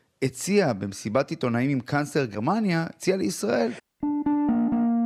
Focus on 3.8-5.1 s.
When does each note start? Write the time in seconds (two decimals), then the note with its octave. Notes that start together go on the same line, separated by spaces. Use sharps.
4.03 D4
4.26 D4
4.49 A#3
4.72 A#3